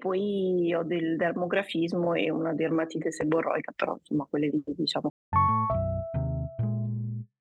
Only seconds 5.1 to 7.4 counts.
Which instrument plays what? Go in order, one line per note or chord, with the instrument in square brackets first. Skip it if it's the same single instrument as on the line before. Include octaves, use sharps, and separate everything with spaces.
[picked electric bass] F#2 C#3 [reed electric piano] A5 C#6
[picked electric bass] A2
[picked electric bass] B1 F#2 [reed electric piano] E5
[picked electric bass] D#2 C3
A#2 G#3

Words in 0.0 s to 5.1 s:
poi ho del dermografismo e una dermatite seborroica, però insomma quelle lì diciamo